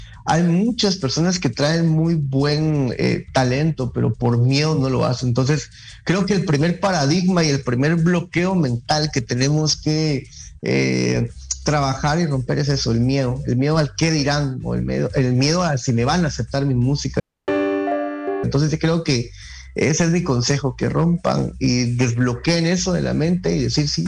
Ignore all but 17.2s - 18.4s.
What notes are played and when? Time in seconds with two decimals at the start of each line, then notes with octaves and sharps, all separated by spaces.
17.48 D4 G4
17.87 D5 F5
18.27 G4